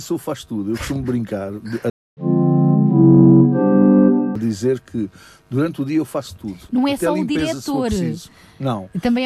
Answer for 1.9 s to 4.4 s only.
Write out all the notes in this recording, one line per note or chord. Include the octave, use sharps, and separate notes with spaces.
D3 F3 G#3 C4 F4
C#3 F#3 B3 E4
G3 B3 D4 G4 C5